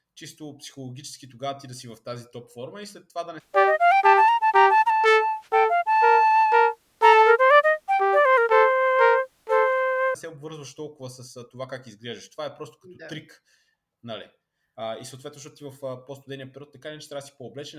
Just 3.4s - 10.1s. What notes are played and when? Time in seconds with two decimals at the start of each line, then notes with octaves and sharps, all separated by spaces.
3.54 G4 D5
3.67 D#5
3.80 F5
3.91 G5
4.04 G4 A5
4.17 A5
4.28 A#5
4.41 A5
4.54 G4 A#5
4.70 A5
4.86 A#5
4.90 A5
5.04 A4
5.52 A4 G5
5.69 F5
5.86 A5
6.03 A#4
6.53 A#4
7.02 A4 A#5
7.13 A5
7.26 A#4
7.39 C5
7.51 D5
7.64 D#5
7.88 G5
8.00 G4
8.13 D5
8.25 C5
8.37 A#4
8.50 A4 C5
9.00 A#4
9.49 A4 C5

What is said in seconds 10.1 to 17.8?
се обвързваш толкова с това как изглеждаш. Това е просто като да. трик. Нали? А, и съответно, защото ти в по-студения период така не че трябва да си по-облечен,